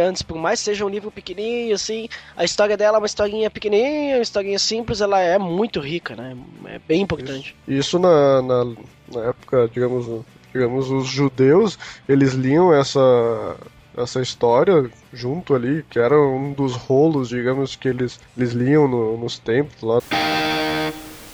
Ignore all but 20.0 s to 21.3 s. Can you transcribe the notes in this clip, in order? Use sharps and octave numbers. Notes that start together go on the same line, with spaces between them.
D#4 A#4 F5 G5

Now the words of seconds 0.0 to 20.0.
antes, por mais que seja um livro pequenininho, assim, a história dela é uma historinha pequenininha, uma historinha simples, ela é muito rica, né? É bem importante. Isso, Isso na, na, na, época, digamos, digamos, os judeus, eles liam essa essa história junto ali, que era um dos rolos, digamos, que eles, eles liam no, nos templos, lá